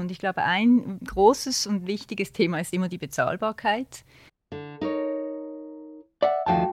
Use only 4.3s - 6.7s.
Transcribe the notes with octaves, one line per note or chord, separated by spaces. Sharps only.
D3
D#4 A#4 C#5
D5 E5 F#5
D2 D#3 F3 F#4 G5 A5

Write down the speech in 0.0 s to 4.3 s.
Und ich glaube, ein großes und wichtiges Thema ist immer die Bezahlbarkeit.